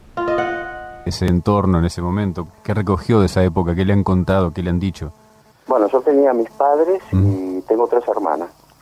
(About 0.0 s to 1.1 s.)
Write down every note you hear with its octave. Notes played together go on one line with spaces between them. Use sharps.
F4
D#5
F#5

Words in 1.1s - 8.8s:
ese entorno en ese momento, qué recogió de esa época, qué le han contado, qué le han dicho. Bueno, yo tenía mis padres y tengo tres hermanas.